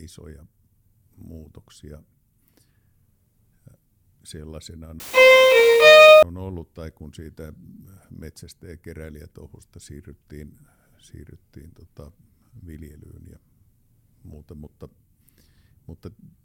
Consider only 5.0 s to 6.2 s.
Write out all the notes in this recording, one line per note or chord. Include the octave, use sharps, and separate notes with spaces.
C5
A#4
D#5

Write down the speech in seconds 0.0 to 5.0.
isoja muutoksia sellaisenaan